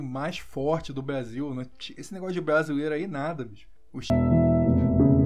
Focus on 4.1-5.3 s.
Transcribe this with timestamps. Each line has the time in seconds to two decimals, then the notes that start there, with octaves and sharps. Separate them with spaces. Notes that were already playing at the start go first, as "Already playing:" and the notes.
Already playing: E1 E5
4.31 E3
4.65 F1
4.99 C#3